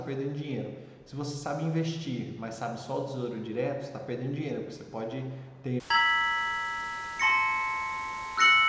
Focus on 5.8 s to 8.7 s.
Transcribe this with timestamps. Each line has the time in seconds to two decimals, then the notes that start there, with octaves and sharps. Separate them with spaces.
5.90 A#5 E6 G#6 B6 F#7
7.19 A5 C6 A#6 C#7
8.37 E6 F#6 A#6 C#7 F#7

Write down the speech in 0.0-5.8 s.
perdendo dinheiro. Se você sabe investir, mas sabe só o tesouro direto, você está perdendo dinheiro, porque você pode ter